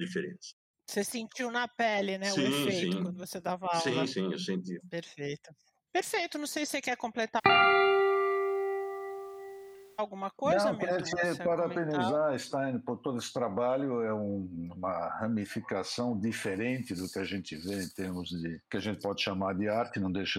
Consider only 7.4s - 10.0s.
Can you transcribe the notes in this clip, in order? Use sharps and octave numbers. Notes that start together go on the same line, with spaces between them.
G4 F5